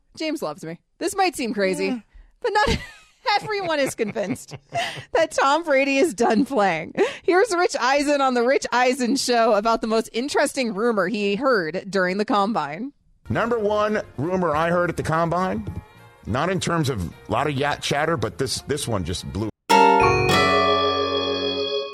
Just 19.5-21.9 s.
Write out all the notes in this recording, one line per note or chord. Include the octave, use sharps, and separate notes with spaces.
G3 C#4 A4 A#4 F5
F#1 C2 A2 F#4 C#6 D7 D#7
F#2 F#4 G#4 C#5 D5 E5